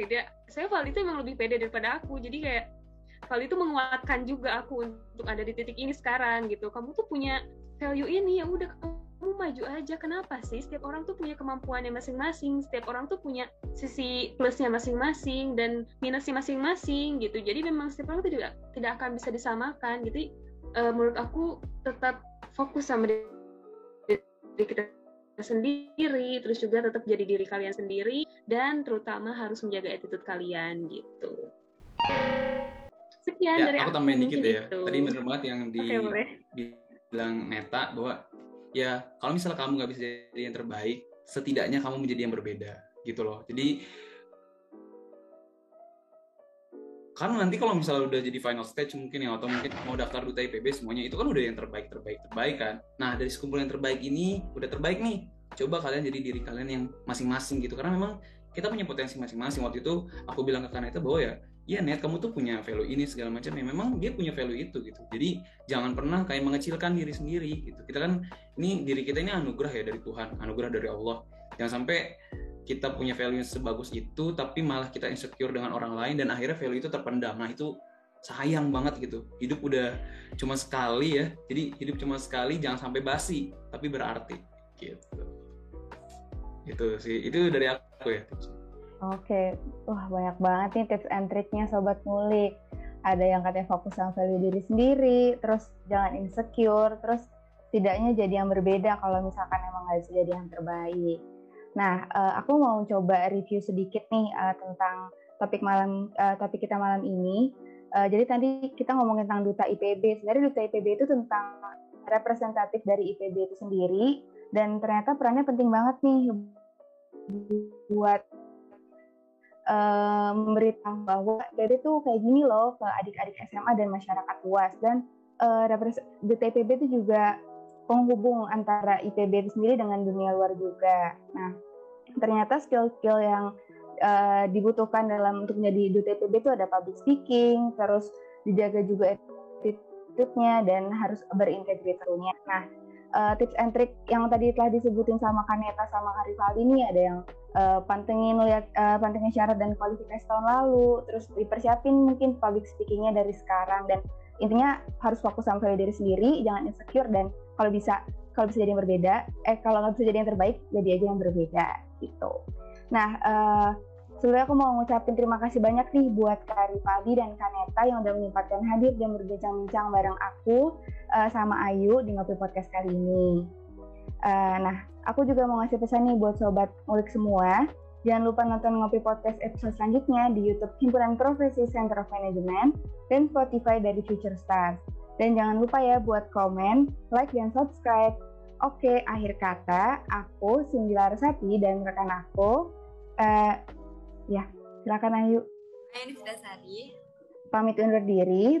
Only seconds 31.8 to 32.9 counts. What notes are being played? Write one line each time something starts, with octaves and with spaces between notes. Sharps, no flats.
C5 C#5 G#5 A#5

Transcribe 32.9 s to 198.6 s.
Sekian ya, dari aku tambahin dikit ya. gitu. tadi benar banget yang di okay, bilang Neta bahwa ya kalau misalnya kamu nggak bisa jadi yang terbaik setidaknya kamu menjadi yang berbeda gitu loh. Jadi karena nanti kalau misalnya udah jadi final stage mungkin ya atau mungkin mau daftar duta IPB semuanya itu kan udah yang terbaik terbaik terbaik kan. Nah dari sekumpulan yang terbaik ini udah terbaik nih. Coba kalian jadi diri kalian yang masing-masing gitu. Karena memang kita punya potensi masing-masing. Waktu itu aku bilang ke Kaneta bahwa ya iya net kamu tuh punya value ini segala macam ya. Memang dia punya value itu gitu. Jadi jangan pernah kayak mengecilkan diri sendiri gitu. Kita kan ini diri kita ini anugerah ya dari Tuhan anugerah dari Allah. Jangan sampai kita punya value sebagus itu tapi malah kita insecure dengan orang lain dan akhirnya value itu terpendam. Nah itu sayang banget gitu. Hidup udah cuma sekali ya. Jadi hidup cuma sekali jangan sampai basi tapi berarti gitu. Itu sih itu dari aku ya Oke, wah banyak banget nih tips and triknya Sobat Ngulik. Ada yang katanya fokus sama value diri sendiri, terus jangan insecure, terus tidaknya jadi yang berbeda kalau misalkan emang nggak bisa jadi yang terbaik. Nah, uh, aku mau coba review sedikit nih uh, tentang topik malam uh, topik kita malam ini. Uh, jadi tadi kita ngomongin tentang duta IPB. Sebenarnya duta IPB itu tentang representatif dari IPB itu sendiri dan ternyata perannya penting banget nih buat uh, memberitahu bahwa IPB tuh kayak gini loh ke adik-adik SMA dan masyarakat luas dan uh, di TPB itu juga penghubung antara IPB itu sendiri dengan dunia luar juga. Nah, ternyata skill-skill yang uh, dibutuhkan dalam untuk menjadi duta IPB itu ada public speaking, terus dijaga juga attitude-nya dan harus berintegritas. Nah, uh, tips and trick yang tadi telah disebutin sama Kaneta sama Harifaldi ini ada yang uh, pantengin lihat uh, pantengin syarat dan kualifikasi tahun lalu terus dipersiapin mungkin public speakingnya dari sekarang dan intinya harus fokus sama diri sendiri jangan insecure dan kalau bisa kalau bisa jadi yang berbeda eh kalau nggak bisa jadi yang terbaik jadi aja yang berbeda gitu nah uh, Sebenarnya aku mau ngucapin terima kasih banyak nih buat Kak Rifaldi dan Kaneta yang udah menyempatkan hadir dan berbincang-bincang bareng aku uh, sama Ayu di Ngopi Podcast kali ini. Uh, nah, aku juga mau ngasih pesan nih buat sobat mulik semua. Jangan lupa nonton Ngopi Podcast episode selanjutnya di YouTube Himpunan Profesi Center of Management dan Spotify dari Future Stars. Dan jangan lupa ya buat komen, like, dan subscribe. Oke, akhir kata, aku Cindy Larasati dan rekan aku uh, Ya, silakan Ayu. Ayu Sari. Pamit undur diri.